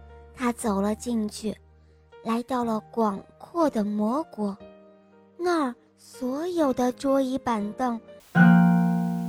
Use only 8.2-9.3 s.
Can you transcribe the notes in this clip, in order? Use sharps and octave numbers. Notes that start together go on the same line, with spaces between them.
F3 A#3 G5 F#6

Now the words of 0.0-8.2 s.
他走了进去，来到了广阔的魔国。那儿所有的桌椅板凳